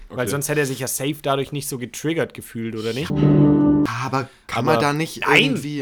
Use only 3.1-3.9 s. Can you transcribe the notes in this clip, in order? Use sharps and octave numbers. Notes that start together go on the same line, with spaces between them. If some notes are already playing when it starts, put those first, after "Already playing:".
Already playing: D3 G3
D3
D4
D4